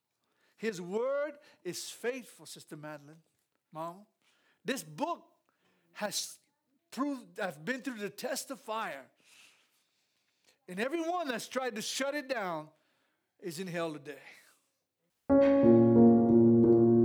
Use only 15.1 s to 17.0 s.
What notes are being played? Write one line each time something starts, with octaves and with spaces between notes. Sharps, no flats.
C#4
A#2
A#3
A#2
A#2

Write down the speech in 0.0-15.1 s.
His word is faithful, Sister Madeline, Mom. This book has proved, I've been through the test of fire. And everyone that's tried to shut it down is in hell today.